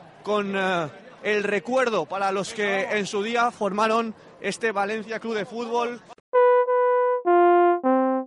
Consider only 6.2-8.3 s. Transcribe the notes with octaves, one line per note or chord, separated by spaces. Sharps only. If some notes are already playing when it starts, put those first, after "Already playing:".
B4
B4
F4
C4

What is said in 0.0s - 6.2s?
con eh, el recuerdo para los que en su día formaron este Valencia Club de Fútbol.